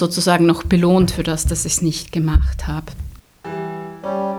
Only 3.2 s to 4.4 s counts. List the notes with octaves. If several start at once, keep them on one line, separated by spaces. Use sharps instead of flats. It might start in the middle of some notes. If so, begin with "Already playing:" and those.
E3 G3
G3 C#4